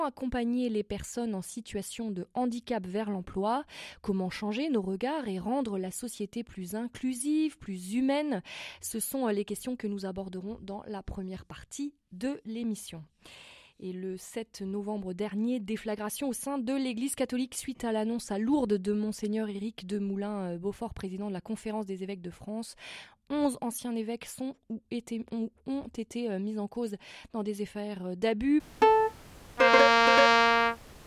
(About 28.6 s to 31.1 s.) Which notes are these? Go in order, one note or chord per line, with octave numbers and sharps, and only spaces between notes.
A4
A#3 C5
C5
C#5
C5
C#5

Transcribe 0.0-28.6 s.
accompagner les personnes en situation de handicap vers l'emploi, comment changer nos regards et rendre la société plus inclusive, plus humaine. Ce sont les questions que nous aborderons dans la première partie de l'émission. Et le 7 novembre dernier, déflagration au sein de l'Église catholique suite à l'annonce à Lourdes de Monseigneur Éric de Moulin-Beaufort, président de la Conférence des évêques de France. 11 anciens évêques sont ou ont, été euh, mis en cause dans des affaires euh, d'abus,